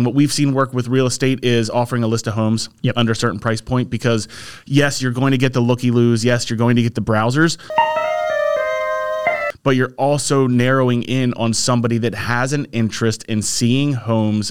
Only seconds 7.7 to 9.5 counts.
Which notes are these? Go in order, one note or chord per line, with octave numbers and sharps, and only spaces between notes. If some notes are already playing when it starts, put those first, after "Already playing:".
Already playing: D#5
A#5
E5
F5
D5
C5
F5
D5 E5